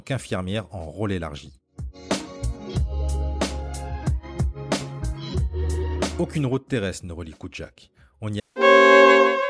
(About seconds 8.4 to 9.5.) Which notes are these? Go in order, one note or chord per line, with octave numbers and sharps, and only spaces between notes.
A#3 C#4 G4 C5 C#5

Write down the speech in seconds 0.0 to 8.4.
qu'infirmière en rôle élargi. Aucune route terrestre ne relie Kujak. On y